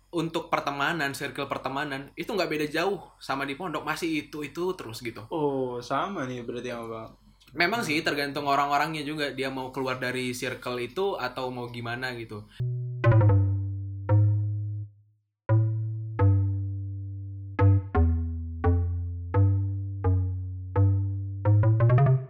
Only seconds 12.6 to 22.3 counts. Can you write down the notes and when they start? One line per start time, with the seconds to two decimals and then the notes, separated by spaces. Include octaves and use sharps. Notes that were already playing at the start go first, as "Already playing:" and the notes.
Already playing: B2
13.04 A#2
13.11 A2
13.21 G#2
13.29 G2
14.09 G#2
15.49 A2
16.19 G2
17.59 G2
17.95 E2
18.64 F2
19.34 G2
20.04 F#2
20.76 G2
21.45 G#2
21.63 A2
21.80 A#2
21.90 B2
21.98 C#3
22.06 C3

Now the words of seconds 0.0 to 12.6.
untuk pertemanan circle pertemanan itu nggak beda jauh sama di pondok masih itu itu terus gitu. Oh sama nih berarti sama bang. Memang sih tergantung orang-orangnya juga dia mau keluar dari circle itu atau mau gimana gitu.